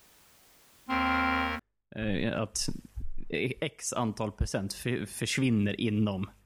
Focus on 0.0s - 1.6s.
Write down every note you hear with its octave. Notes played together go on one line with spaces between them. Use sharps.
D#2 C4 A#4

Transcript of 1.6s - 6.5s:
eh, att x antal procent för, försvinner inom